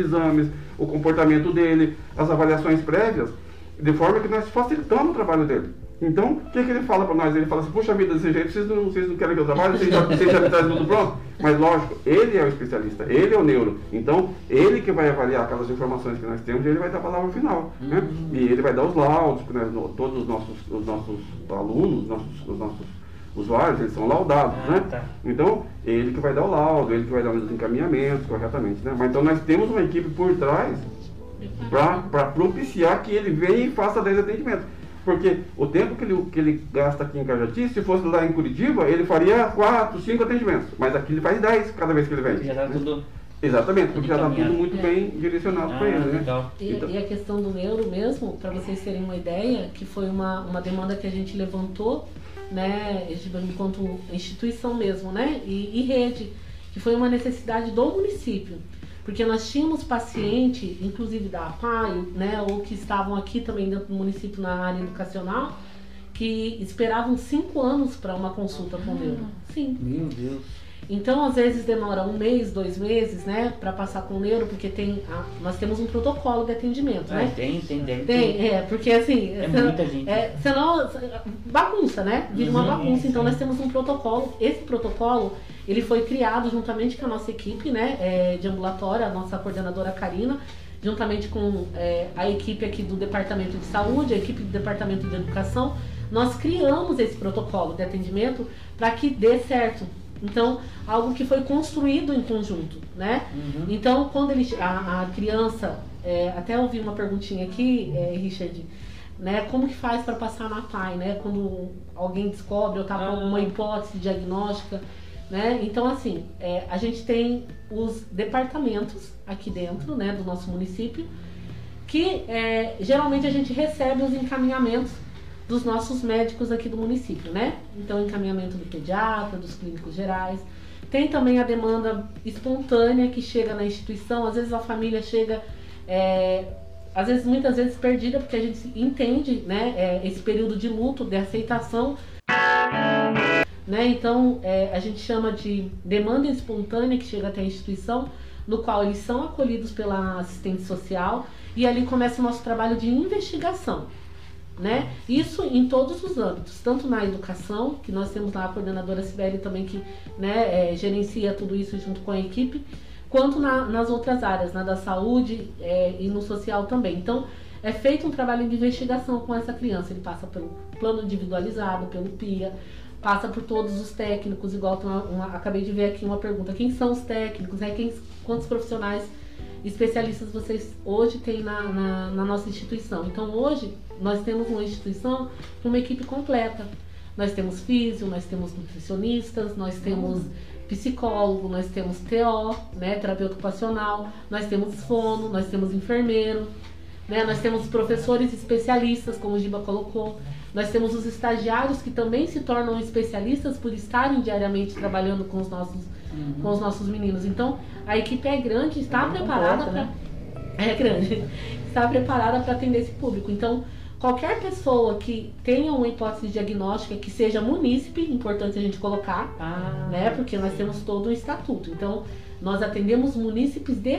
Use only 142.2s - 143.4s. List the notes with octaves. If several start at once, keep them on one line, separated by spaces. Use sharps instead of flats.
B3 F#4 A4 C#5
D3 A3 C#4
D3 G#3 C#4 E4 B4